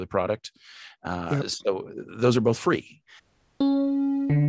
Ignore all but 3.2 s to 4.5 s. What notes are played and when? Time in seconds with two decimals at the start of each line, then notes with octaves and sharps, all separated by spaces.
3.60 C#4
4.30 D3